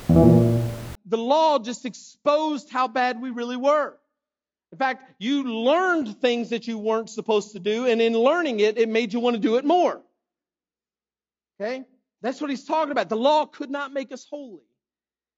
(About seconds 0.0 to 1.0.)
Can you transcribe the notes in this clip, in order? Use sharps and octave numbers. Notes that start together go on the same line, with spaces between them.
E2
E3
A#2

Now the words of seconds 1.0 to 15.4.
the law just exposed how bad we really were. In fact, you learned things that you weren't supposed to do, and in learning it, it made you want to do it more. Okay? That's what he's talking about. The law could not make us holy.